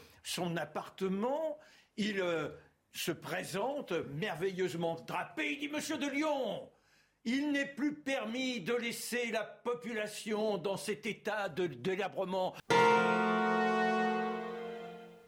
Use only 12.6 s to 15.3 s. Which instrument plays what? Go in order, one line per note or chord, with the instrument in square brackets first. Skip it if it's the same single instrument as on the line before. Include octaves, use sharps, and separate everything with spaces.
[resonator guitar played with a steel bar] F3 [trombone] A3 [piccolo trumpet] F#4 [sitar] A#4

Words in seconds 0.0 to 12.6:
son appartement, il euh, se présente merveilleusement drapé, il dit Monsieur de Lyon, il n'est plus permis de laisser la population dans cet état de délabrement.